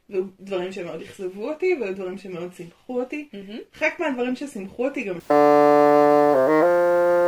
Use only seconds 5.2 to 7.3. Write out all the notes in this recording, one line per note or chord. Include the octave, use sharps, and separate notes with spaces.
D3
C3
D#3
F3